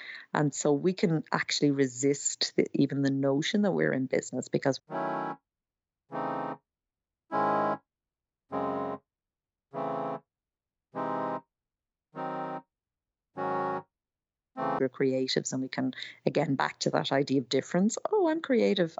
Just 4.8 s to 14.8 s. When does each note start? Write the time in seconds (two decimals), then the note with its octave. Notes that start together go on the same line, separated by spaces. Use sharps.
4.89 D#3 F#3 A3 C#4 E4
6.11 C#3 E3 A3 C4 D#4
7.31 G#2 D#3 G#3 C#4 E4
8.52 F#2 C#3 G#3 C4
9.73 C#3 E3 A3 C4
10.94 C3 E3 G#3 C4 D#4
12.14 D#3 F#3 C4 D#4
13.36 G#2 D#3 F#3 C#4 F#4
14.57 C#3 E3 A3 C4